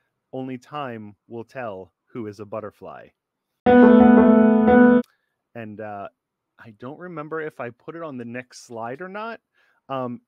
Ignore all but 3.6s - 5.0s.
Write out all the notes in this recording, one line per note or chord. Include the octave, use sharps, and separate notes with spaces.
B3
A3
B3
A3
B3